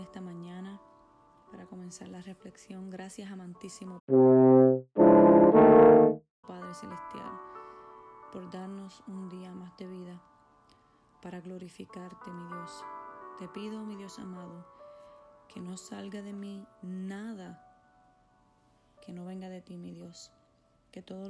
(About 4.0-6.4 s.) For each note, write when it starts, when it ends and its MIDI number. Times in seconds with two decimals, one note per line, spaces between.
4.10 4.73 48
4.97 5.48 37
4.97 5.48 53
4.97 5.48 56
4.97 5.48 62
4.97 5.48 64
5.52 6.09 38
5.52 6.09 51
5.52 6.09 57
5.52 6.09 58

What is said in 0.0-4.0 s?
esta mañana para comenzar la reflexión. Gracias, amantísimo